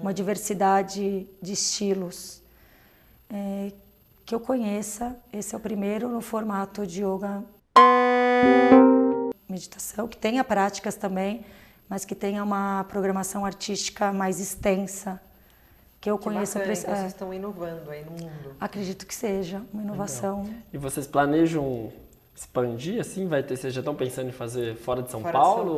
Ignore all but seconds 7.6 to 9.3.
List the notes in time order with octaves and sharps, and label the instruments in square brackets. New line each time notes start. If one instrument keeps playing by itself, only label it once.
[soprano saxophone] B3 [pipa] C6
[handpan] C4 G4
[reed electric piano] C4 [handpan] A#4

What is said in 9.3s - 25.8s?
meditação, que tenha práticas também, mas que tenha uma programação artística mais extensa. Que eu que conheça. Bacana, então é, vocês estão inovando aí no mundo. Acredito que seja uma inovação. Legal. E vocês planejam expandir assim? Vai ter, vocês já estão pensando em fazer fora de São, fora Paulo, de São